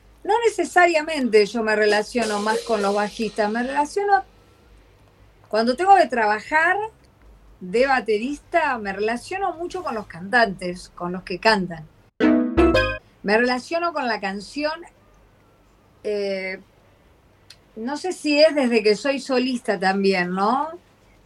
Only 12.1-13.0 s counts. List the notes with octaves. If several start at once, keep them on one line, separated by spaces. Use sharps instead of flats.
A3 B3 D#4 E4
C2 F#3 B3 E4 F4 E6
G#1 C5 D#5 G6 G#6 D#7